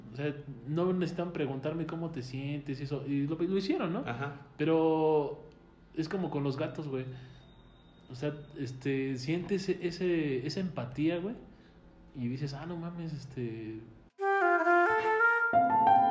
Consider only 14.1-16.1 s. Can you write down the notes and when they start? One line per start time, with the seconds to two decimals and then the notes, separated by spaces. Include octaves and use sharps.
14.19 G4
14.42 F4
14.59 E4
14.64 F4
14.86 A4
15.03 A4
15.20 A#4
15.53 F5
15.70 A5
15.87 G5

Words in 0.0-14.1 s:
O sea, no necesitan preguntarme cómo te sientes y eso. Y lo, lo hicieron, ¿no? Ajá. Pero es como con los gatos, güey. O sea, este, sientes ese, esa empatía, güey. Y dices, ah, no mames, este,